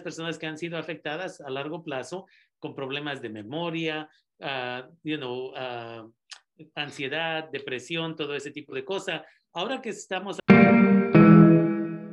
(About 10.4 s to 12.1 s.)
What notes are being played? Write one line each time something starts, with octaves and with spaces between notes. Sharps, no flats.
G3 A#3
E3 G#3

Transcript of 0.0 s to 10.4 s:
personas que han sido afectadas a largo plazo con problemas de memoria, uh, ansiedad, depresión, todo ese tipo de cosas. Ahora que estamos